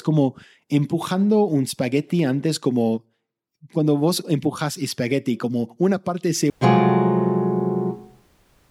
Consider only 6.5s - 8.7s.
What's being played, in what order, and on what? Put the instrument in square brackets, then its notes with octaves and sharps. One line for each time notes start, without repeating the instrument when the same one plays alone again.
[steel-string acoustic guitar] C3 F3 F#3 G#3 A3